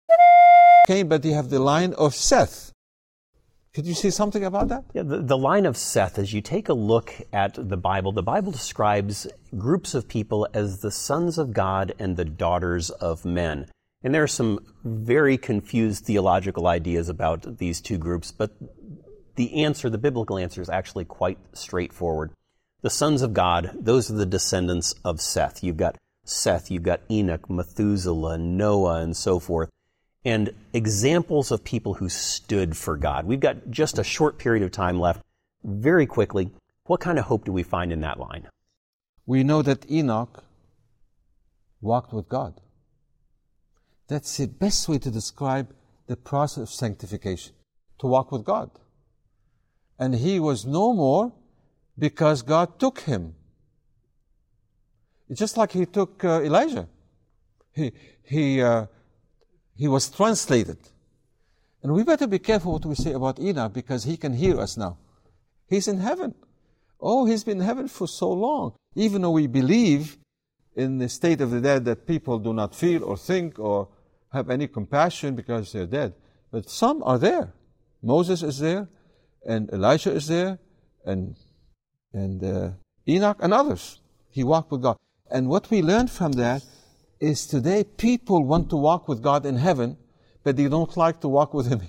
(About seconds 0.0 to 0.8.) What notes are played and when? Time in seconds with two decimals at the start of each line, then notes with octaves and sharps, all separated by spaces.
0.10 E5
0.18 F5